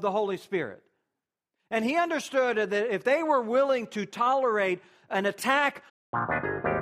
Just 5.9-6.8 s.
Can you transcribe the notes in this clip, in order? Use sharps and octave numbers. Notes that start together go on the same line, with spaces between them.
A#2 D3 F3
D#2 B2 D#3 D4 B4 G#5
G1 G#4 D#5 A#5
G#1 D#2 G3 G#3 G4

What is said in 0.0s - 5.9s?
the Holy Spirit. And he understood that if they were willing to tolerate an attack